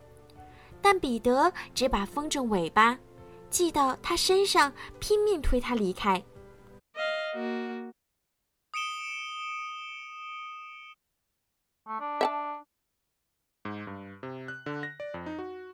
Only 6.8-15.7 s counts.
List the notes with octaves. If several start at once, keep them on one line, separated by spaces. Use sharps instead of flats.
D#5 F5
A#3 F#4
D#6 C#7 D7 E7 G7
A3
D4
E5 F#5 A5
G#2
G2
C3
F#6
D3
A#6
D5
F2
D#4
F#4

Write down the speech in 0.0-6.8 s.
但彼得只把风筝尾巴系到他身上，拼命推他离开。